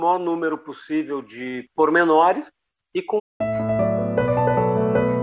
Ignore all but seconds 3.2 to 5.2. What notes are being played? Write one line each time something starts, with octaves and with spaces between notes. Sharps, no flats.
A2 E5
A2
E5
F#3 D5
B3
B2 B4
D5
B2 A5
B4
F#3 A4
A3
B2 B4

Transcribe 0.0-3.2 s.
o maior número possível de pormenores e com